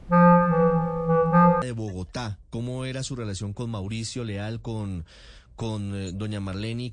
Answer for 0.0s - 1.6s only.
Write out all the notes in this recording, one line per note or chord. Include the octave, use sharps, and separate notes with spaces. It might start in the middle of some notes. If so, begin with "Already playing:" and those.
F3
E3
E3
F3